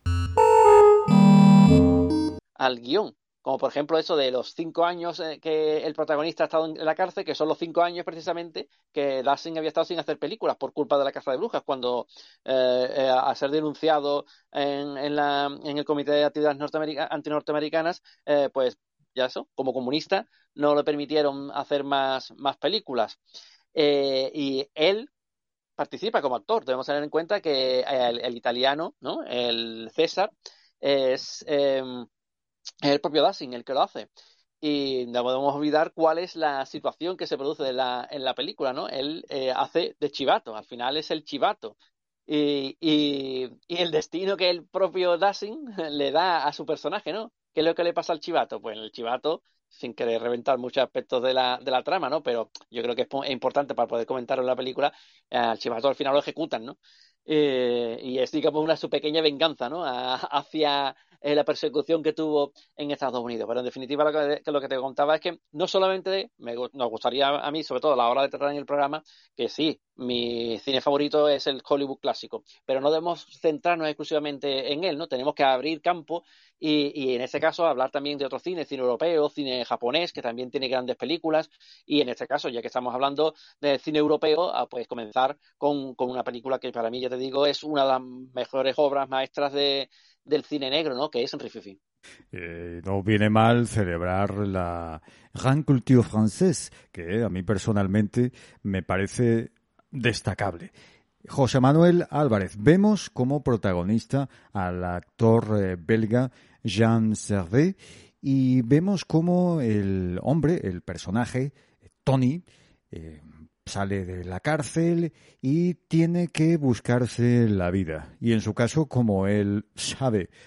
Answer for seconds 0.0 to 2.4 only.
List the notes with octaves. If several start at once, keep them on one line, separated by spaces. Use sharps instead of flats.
F2
A4 B4 A5 A#5
G#4
D#3 G3 A#3
F2
D#4